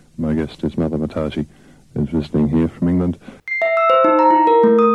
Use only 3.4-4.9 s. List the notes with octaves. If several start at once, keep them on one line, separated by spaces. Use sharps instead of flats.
C7
E5
E6
C5
D#4
A#5
E4
A#4
A3
D#6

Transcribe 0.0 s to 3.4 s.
My guest is Mother Mataji, who's visiting here from England.